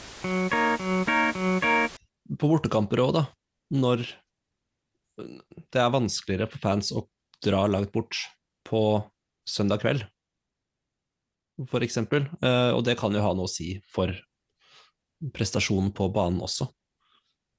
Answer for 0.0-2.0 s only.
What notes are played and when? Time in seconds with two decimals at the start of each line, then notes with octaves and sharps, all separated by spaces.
0.24 F#3
0.52 A#3 D#4 A#4 C#5
0.80 F#3
1.07 A#3 D#4 A#4 C#5
1.35 F#3
1.62 A#3 D#4 A#4 C#5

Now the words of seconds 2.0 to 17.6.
På bortekamper òg, da. Når det er vanskeligere for fans å dra langt bort på søndag kveld, for eksempel. Eh, og det kan jo ha noe å si for prestasjonen på banen også.